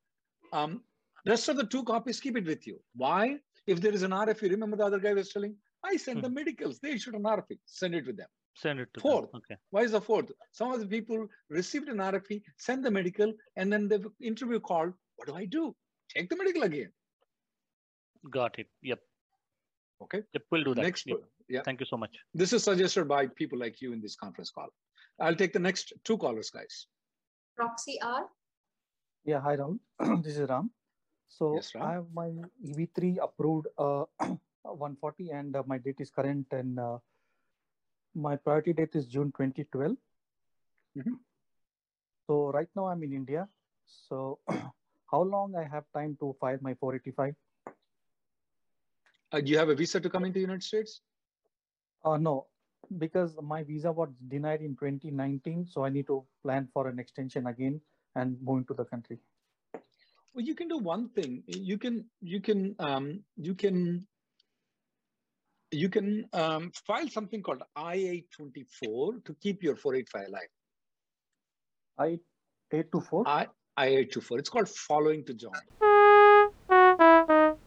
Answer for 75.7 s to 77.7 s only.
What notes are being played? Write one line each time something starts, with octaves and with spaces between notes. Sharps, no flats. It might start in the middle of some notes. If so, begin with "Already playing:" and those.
G#4
F#4
E4
D#4